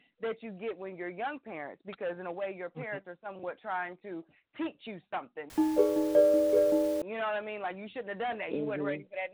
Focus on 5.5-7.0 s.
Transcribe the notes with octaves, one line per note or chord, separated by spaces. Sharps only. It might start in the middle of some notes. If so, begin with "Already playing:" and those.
D#4
G#4 B4 D5
D#4
G#4 B4 D5
D#4
G#4 B4 D5
D#4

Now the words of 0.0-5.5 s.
that you get when you're young parents because in a way your parents are somewhat trying to teach you something.